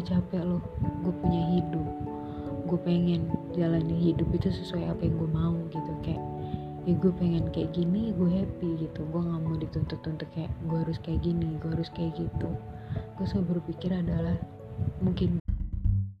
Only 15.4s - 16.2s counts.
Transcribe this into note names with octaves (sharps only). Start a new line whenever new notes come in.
G#2
G#2
G2
G2